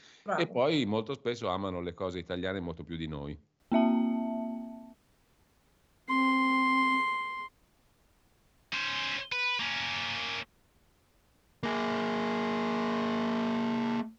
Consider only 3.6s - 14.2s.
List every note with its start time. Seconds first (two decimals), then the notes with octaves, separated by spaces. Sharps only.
3.72 A#3 C4 E5 A5
6.08 C4 C6
8.73 C#4 C5
9.32 B4
9.60 A#3 C#4
11.63 A#3 G#4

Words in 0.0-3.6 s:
Bravo. E poi molto spesso amano le cose italiane molto più di noi.